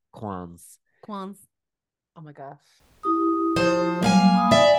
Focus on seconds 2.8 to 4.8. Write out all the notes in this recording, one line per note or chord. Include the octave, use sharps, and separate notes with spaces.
E4 G4 D#6
F3 C5
F#3 G3 A#3 F5 G#5
B5 D#6
D5 E5 G#5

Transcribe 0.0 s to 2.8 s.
Quans. Quans. Oh my gosh.